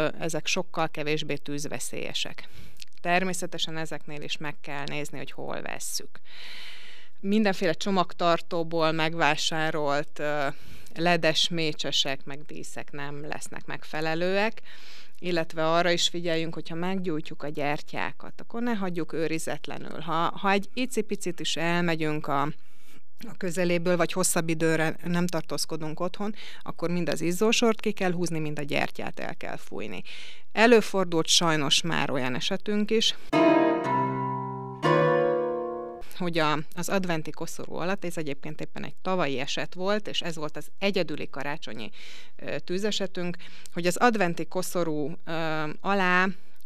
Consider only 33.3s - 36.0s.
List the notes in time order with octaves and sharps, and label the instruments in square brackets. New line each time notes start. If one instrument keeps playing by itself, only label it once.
[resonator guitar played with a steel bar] F3 G3 A#3 D#4 E4
C3 G3
D#3 A#3 F4 B4 C#5